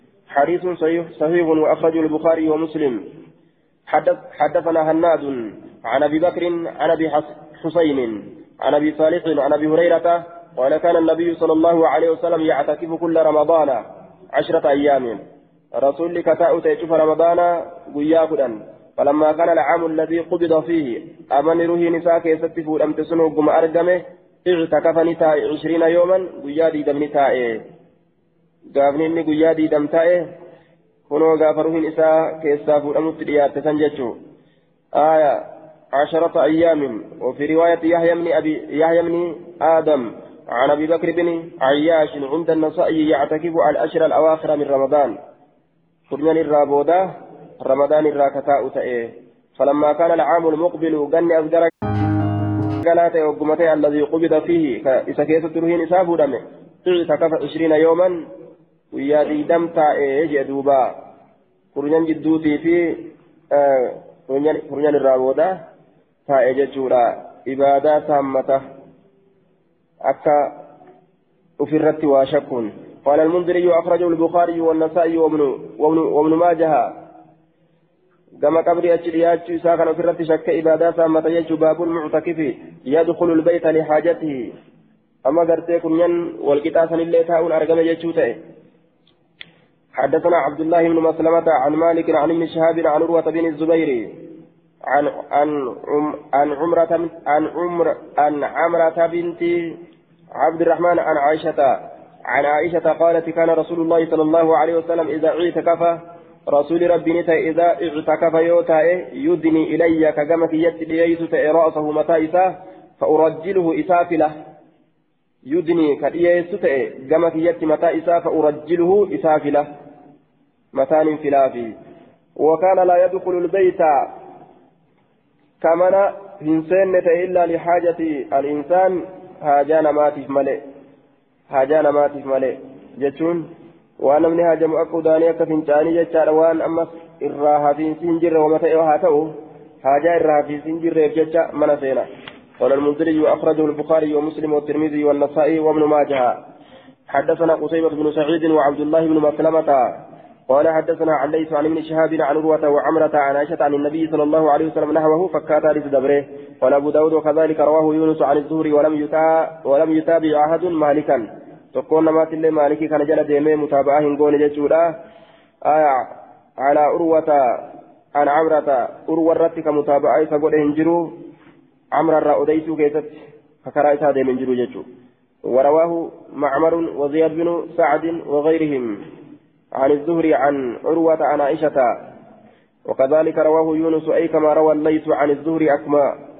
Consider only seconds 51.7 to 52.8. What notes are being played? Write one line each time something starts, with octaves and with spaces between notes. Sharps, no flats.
G#2 G5
G5
D#3
D#3 F5
D#3
C#3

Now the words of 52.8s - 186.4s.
قلاته وقمته الذي قبض فيه إذا كيس ترهين إسابه دمه اعتكف عشرين يوما ويا دم تأيه جدوبا فرمان جدوتي في فرمان الرابودا تأيه جدوبا إبادة تامته أكا وفي الرت وشك قال المنذري أخرجه البخاري والنسائي وابن, وابن, وابن ماجه كما قبل أجريات ساكن الرت شك إبادة سامة يجو باب المعتكف يدخل البيت لحاجته أما قرتيكم ين والكتاسا اللي تاون أرقم يجوته حدثنا عبد الله بن مسلمة عن مالك عن ابن شهاب عن عروة بن الزبير عن عن عن عمرة عن عمر عن عمرة بنت عبد الرحمن عن عائشة عن عائشة قالت كان رسول الله صلى الله عليه وسلم إذا اعتكف رسول ربي نتا إذا اعتكف يوتا يدني إلي كجمك يتلييت رأسه متى فأرجله إسافله. يدني كدييت جمك يت متى إساه فأرجله إسافله متان فلافي وكان لا يدخل البيت كمن هنسين إلا لحاجة الإنسان haajaa namaatiif malee haajaa namaatiif malee jechuun waan namni haajamu akka udaanii akka fincaanii jechaadha waan ammas irraa hafiinsi hin jirre wama ta'e haa ta'u haajaa irraa hafiinsi hin jirreef jecha mana seena قال المنذري أخرجه البخاري ومسلم والترمذي والنسائي وابن ماجه. حدثنا قتيبة بن سعيد وعبد الله بن مسلمة. قال حدثنا عن ليس عن ابن شهاب عن عروة وعمرة عن عائشة عن النبي صلى الله عليه وسلم نحوه فكات رز دبره. قال أبو داود وكذلك رواه يونس عن الزهري ولم ولم يتابع أحد مالكا. تقول ما تلي مالكي كان جل ديمي متابعة هنقول جتشورا آية على عروة عن عمرة عروة رتك متابعة فقول عمرة رأوديسو كيست فكرا إسا ديمي جرو جتشو ورواه معمر وزياد بن سعد وغيرهم عن الزهري عن عروة عن عائشة. وكذلك رواه يونس أي كما روى الليث عن الزهري أكما.